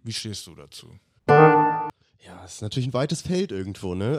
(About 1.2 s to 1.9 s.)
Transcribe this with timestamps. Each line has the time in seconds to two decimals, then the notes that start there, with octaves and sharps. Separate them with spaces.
1.29 D3 D4
1.37 D#3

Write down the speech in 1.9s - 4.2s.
Ja, es ist natürlich ein weites Feld irgendwo, ne?